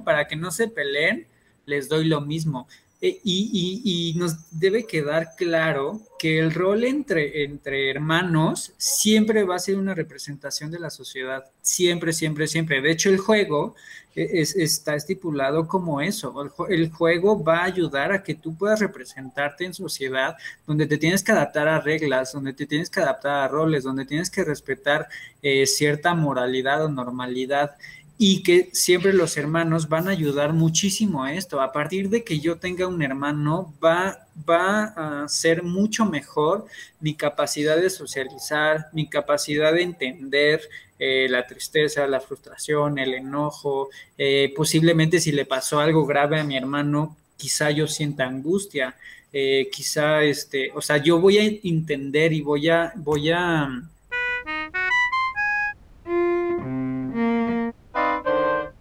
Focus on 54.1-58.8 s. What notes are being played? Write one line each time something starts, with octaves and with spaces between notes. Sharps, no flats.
B4
D#4
F#4
B5
C6
G#5
F4
C3
A#3
C4 D#4 B4 D5 D#5 F5
D3 D#3 D4 C5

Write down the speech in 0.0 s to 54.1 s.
Para que no se peleen, les doy lo mismo. E, y, nos debe quedar claro que el rol entre, entre hermanos siempre va a ser una representación de la sociedad, siempre, siempre, siempre. De hecho, el juego e, está estipulado como eso. El, juego va a ayudar a que tú puedas representarte en sociedad donde te tienes que adaptar a reglas, donde te tienes que adaptar a roles, donde tienes que respetar eh, cierta moralidad o normalidad y que siempre los hermanos van a ayudar muchísimo a esto. A partir de que yo tenga un hermano, va, va a ser mucho mejor mi capacidad de socializar, mi capacidad de entender eh, la tristeza, la frustración, el enojo. Eh, posiblemente si le pasó algo grave a mi hermano, quizá yo sienta angustia. Eh, quizá este, o sea, yo voy a entender y voy a, voy a